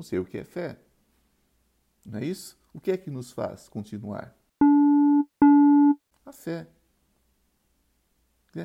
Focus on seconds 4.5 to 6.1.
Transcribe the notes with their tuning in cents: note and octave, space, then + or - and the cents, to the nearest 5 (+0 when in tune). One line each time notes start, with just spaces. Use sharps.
D4 -25
D4 -30